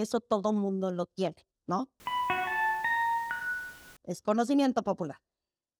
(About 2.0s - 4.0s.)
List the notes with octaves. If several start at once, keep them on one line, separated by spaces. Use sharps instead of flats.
B5
F#4
A5
A#5
F#6